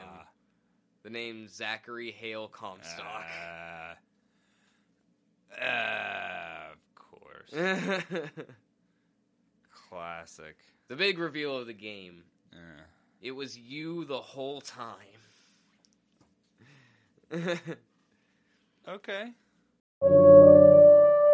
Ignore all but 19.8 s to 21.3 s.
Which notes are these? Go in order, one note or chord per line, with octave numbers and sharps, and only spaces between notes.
F#2 D3 F3 C#5
D5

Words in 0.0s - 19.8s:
Ah. The name Zachary Hale Comstock. Ah. Ah, of course. Classic. The big reveal of the game. Yeah. It was you the whole time. Okay.